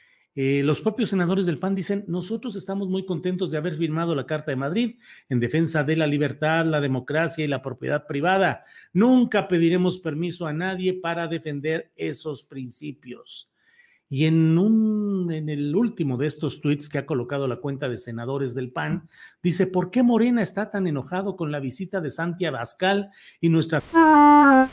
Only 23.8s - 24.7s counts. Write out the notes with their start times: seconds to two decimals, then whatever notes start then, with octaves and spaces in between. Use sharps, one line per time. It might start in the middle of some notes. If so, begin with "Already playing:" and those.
23.95 E4
24.05 D#4
24.15 D4
24.43 C#4
24.52 C4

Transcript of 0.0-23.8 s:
Eh, los propios senadores del PAN dicen, nosotros estamos muy contentos de haber firmado la Carta de Madrid en defensa de la libertad, la democracia y la propiedad privada. Nunca pediremos permiso a nadie para defender esos principios. Y en, un, en el último de estos tweets que ha colocado la cuenta de senadores del PAN, dice, ¿por qué Morena está tan enojado con la visita de Santiago Abascal y nuestra